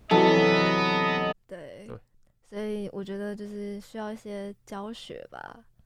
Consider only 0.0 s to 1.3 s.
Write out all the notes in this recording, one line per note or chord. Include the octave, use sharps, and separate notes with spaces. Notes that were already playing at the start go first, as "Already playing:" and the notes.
C3 E3 F#3 B3 A4 D#5